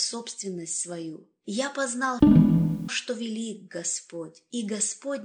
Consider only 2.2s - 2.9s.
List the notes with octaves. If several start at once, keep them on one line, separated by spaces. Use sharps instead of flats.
E3 G#3 B3 D4